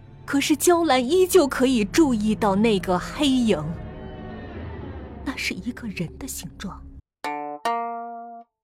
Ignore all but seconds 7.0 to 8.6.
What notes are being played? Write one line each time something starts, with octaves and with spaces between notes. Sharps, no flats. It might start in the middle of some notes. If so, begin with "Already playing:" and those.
D3
A#3